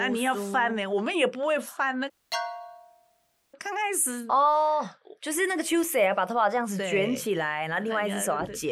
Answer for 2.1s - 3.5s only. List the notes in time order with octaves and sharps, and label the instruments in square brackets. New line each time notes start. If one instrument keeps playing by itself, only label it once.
[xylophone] E5 F5 A#5 C#6 F#6 G6